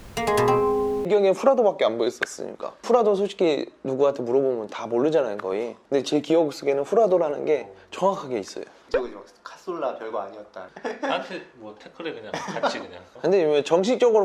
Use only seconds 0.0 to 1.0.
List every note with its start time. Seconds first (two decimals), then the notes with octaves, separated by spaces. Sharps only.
0.17 A#3
0.27 G#3
0.37 B2
0.48 C4